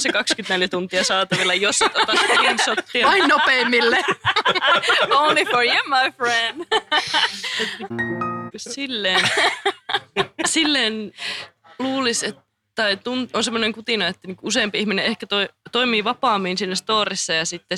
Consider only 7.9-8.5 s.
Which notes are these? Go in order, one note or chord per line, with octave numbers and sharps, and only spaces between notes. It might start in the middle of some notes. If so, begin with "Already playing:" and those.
Already playing: A#2
A#6
F3
D#6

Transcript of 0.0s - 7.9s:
se 24 tuntia saatavilla, jos et ota screenshottia. Vain nopeimmille. Only for you, my friend. niin